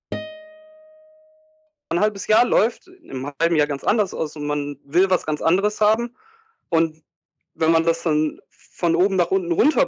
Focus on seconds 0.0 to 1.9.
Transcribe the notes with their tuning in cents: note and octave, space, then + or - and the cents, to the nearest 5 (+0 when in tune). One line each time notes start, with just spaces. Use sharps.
D#5 +5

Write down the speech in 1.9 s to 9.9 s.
ein halbes Jahr läuft, im halben Jahr ganz anders aus und man will was ganz anderes haben. Und wenn man das dann von oben nach unten runter